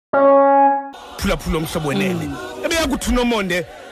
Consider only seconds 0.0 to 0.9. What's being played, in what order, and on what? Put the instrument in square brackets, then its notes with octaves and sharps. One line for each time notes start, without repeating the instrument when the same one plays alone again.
[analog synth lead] C#4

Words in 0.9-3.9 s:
phulaphula omhlobo wenene ebeyakuthi unomonde